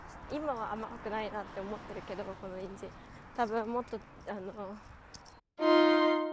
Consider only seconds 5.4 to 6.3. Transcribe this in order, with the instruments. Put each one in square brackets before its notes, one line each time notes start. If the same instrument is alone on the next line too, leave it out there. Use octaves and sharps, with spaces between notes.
[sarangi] D#4 [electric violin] F4 C6